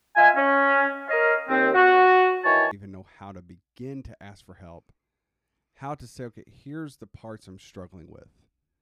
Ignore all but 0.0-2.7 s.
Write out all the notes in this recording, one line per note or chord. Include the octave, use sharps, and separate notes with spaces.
F4 D#5 E5 G#5
C#4
A#4 C#5 D#5 F5
D#2 C4
F#4
D#3 E3 C#5 A5 C#6